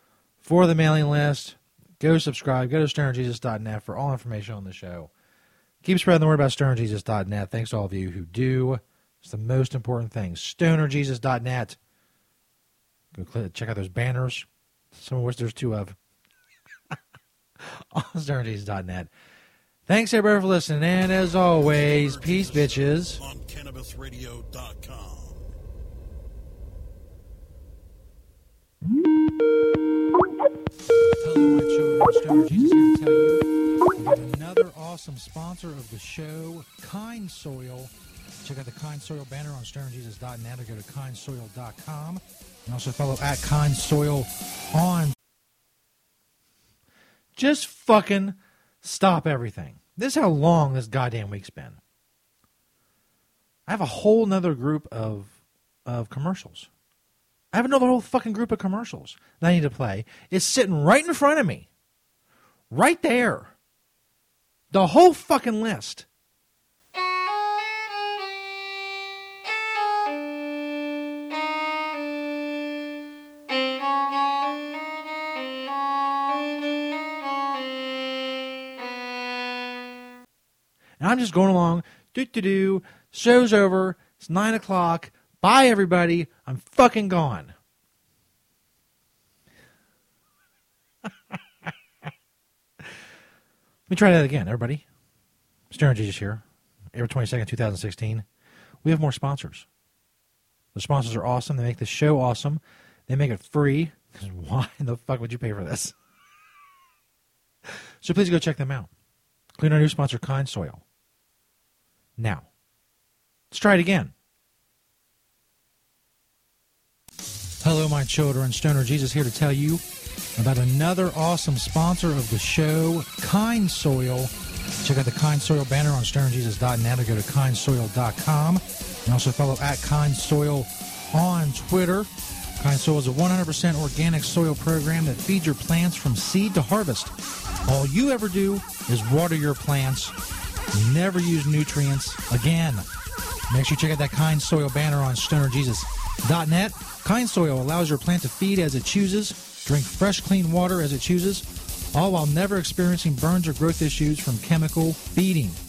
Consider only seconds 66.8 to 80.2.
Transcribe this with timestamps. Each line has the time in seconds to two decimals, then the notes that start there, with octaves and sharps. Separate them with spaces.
66.95 F#4
67.27 G#4
67.58 A4
67.89 G#4
68.19 G4
69.45 A4
69.75 G#4
70.07 D4
71.31 D#4
71.93 D4
73.49 C4
73.80 C#4
74.11 C#4
74.42 D4
74.73 D#4
75.05 D#4
75.35 C4
75.67 C#4
76.29 D4
76.60 D4
76.91 D#4
77.22 C#4
77.54 C4
78.79 B3